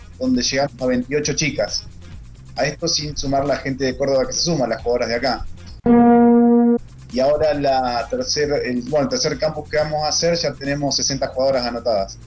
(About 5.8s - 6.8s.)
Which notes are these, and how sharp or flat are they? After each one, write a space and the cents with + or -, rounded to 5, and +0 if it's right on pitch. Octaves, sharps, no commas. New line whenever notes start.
A#3 +30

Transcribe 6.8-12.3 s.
Y ahora la tercer, el, bueno, el tercer campus que vamos a hacer ya tenemos 60 jugadoras anotadas.